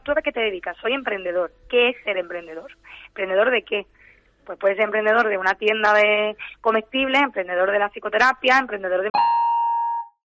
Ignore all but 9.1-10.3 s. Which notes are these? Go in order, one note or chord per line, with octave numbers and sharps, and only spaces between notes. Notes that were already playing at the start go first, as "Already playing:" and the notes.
G#5 A#5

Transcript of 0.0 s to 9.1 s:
¿tú a qué te dedicas? Soy emprendedor. ¿Qué es ser emprendedor? ¿Emprendedor de qué? Pues puedes ser emprendedor de una tienda de comestibles, emprendedor de la psicoterapia, emprendedor de